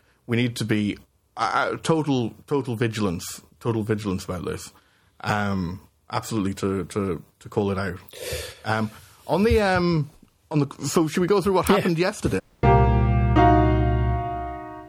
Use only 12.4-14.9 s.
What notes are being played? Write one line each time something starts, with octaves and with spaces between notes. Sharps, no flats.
C2 A#2 A#3 G4
D#4 F#4 F5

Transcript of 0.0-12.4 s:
we need to be uh, total total vigilance, total vigilance about this. Um, absolutely to, to to call it out. Um, on the um, on the so should we go through what happened yesterday?